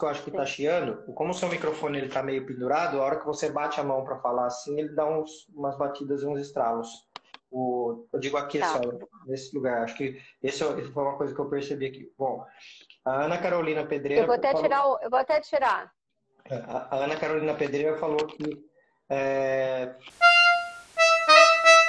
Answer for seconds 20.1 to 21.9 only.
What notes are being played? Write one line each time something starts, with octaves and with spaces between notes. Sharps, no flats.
F5
E5
D#5
E5
E5